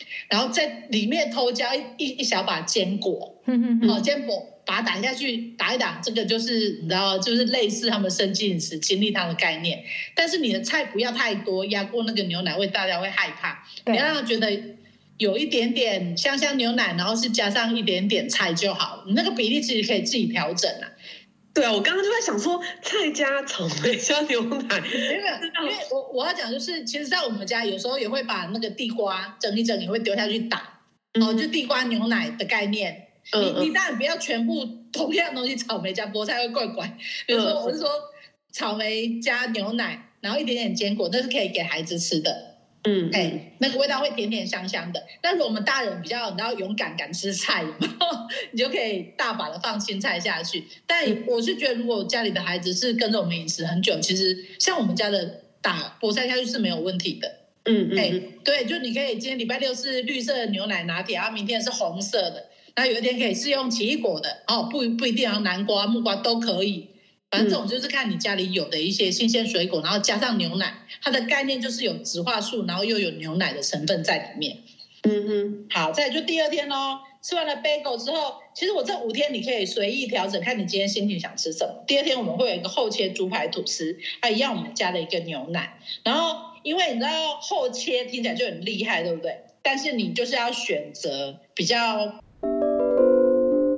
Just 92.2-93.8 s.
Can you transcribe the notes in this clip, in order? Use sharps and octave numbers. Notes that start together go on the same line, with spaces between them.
B3 D4 G4 E5
D5
B4
B4
B3 D4 F4 A4 C5
D4 G4